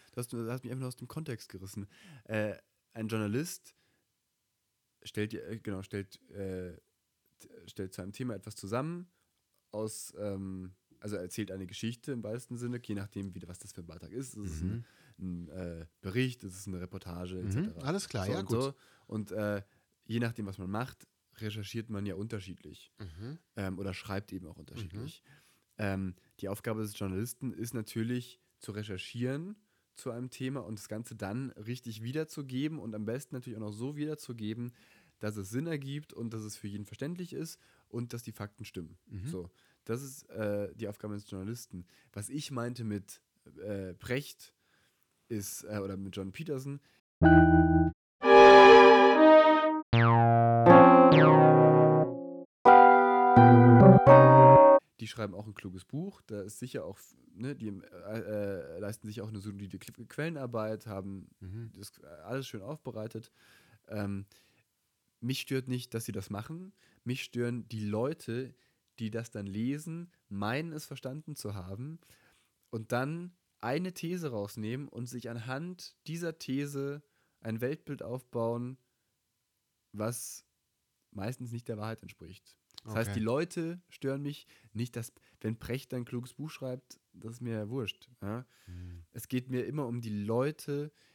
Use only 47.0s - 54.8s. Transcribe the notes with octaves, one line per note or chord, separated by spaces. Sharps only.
E2 E3 D#4 E4 G5 F#6
C4 G4 A#4 D5 G#5 B5
D#4
A#2
F3 C4 C#4
B2 D#3
B3 G4 F5
A#2 B3 G5
C3 F#3 G3
C3 C#4 D#4 A#5